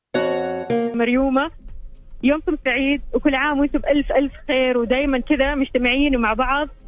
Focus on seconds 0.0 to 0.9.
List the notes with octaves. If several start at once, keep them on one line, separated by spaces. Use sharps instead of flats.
F2 F#4 C#5 F#5
A#3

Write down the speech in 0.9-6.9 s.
مريومة. يومكم سعيد وكل عام وأنتم بألف ألف خير ودائما كذا مجتمعين ومع بعض